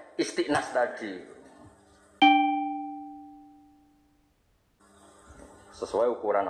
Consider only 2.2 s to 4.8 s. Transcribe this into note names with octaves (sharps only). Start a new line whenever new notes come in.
D4 G5 D7 G7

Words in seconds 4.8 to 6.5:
Sesuai ukuran